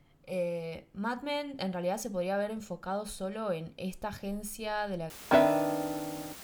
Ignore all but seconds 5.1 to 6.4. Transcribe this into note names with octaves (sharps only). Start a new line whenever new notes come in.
D#3 C4 D4 B4 E5